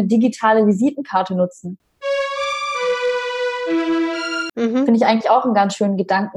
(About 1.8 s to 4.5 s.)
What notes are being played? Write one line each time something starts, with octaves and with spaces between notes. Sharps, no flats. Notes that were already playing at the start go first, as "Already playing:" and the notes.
C#5
D6
B4
E4
F6